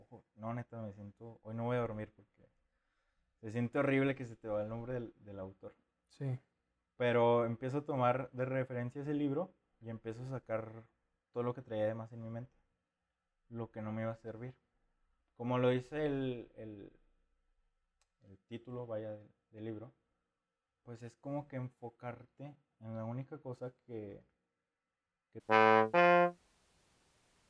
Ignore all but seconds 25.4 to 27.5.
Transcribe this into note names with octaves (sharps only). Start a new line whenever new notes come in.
A2
F3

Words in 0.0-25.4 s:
Ojo, no, neta, me siento. Hoy no voy a dormir porque se siente horrible que se te va el nombre del, del autor. Sí. Pero empiezo a tomar de referencia ese libro y empiezo a sacar todo lo que traía de más en mi mente. Lo que no me iba a servir. Como lo dice el, el, el título, vaya, del, libro, pues es como que enfocarte en la única cosa que, que,